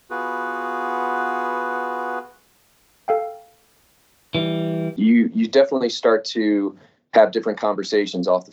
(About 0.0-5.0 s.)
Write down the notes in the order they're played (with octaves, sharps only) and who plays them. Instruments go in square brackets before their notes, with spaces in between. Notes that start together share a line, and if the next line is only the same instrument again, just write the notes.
[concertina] B3 F4 F#4 G#4 B4
[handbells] A4 F5 G5
[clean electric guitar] E3 G3